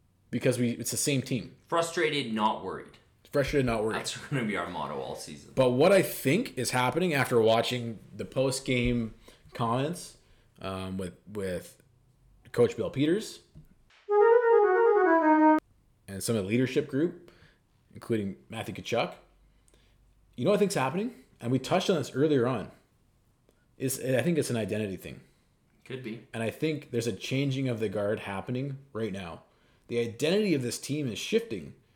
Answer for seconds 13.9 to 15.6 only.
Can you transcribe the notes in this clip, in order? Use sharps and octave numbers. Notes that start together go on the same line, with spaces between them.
G#4
A#4
B4
A#4
G#4
F#4
A#4
G#4
F#4
E4
D#4
D#4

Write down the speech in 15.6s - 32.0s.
and some of the leadership group, including Matthew Tkachuk, you know what I think's happening, and we touched on this earlier on. Is I think it's an identity thing, Could be. and I think there's a changing of the guard happening right now. The identity of this team is shifting